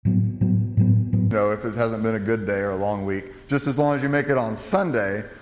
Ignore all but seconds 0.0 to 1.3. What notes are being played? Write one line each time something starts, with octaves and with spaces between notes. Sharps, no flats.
A2 F#3 B3
A2 F#3 B3
A2 F#3 B3
A2 F#3 B3